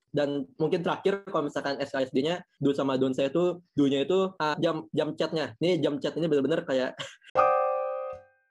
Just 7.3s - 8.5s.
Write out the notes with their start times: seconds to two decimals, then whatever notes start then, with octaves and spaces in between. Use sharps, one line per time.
7.35 C5 D5 F#5 G5 D6 D#6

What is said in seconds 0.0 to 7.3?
Dan mungkin terakhir kalau misalkan SKSD-nya du sama don saya tuh dunya itu uh, jam jam chatnya. Ini jam chat ini benar-benar kayak